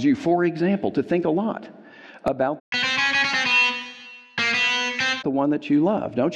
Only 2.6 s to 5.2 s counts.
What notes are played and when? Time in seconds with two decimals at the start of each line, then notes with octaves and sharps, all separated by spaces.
2.74 B3
2.84 C4
2.98 C#4
3.15 C#4
3.25 C#4
3.34 C4
3.46 B3
4.39 A#3
4.54 B3
5.00 C4